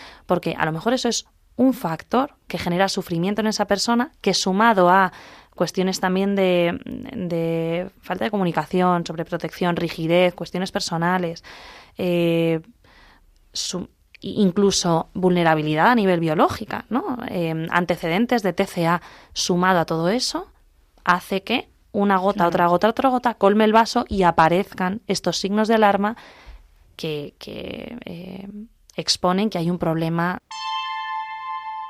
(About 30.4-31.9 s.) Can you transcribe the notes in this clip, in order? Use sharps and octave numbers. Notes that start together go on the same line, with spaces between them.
A5 C6